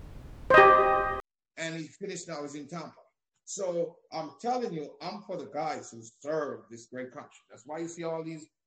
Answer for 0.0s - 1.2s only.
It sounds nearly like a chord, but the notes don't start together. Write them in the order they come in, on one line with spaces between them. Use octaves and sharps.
C5 D#5 G4